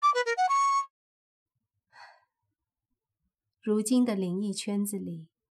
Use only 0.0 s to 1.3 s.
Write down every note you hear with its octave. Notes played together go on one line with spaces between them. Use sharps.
D6
B4
A#4
F#5
C#6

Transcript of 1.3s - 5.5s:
：“如今的灵异圈子里，